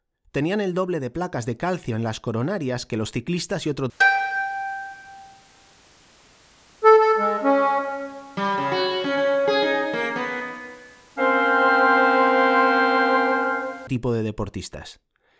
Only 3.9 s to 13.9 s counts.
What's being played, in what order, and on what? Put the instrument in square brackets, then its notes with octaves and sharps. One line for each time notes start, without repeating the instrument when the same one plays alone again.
[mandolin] G5
[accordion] A4
A4
G#3
C#4
[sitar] G3
C#3
F#4
C#4
C#4
G#4
D#4
A#3
B3
[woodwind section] A#3 C4 C#4 C5